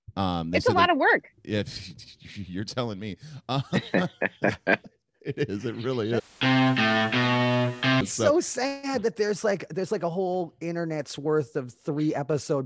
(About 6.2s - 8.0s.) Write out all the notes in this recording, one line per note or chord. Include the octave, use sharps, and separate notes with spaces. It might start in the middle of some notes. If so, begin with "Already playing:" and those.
C3
A2
B2
C3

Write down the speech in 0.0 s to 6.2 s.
Um, It's a lot that- of work. If you're telling me, uh, it is. It really is.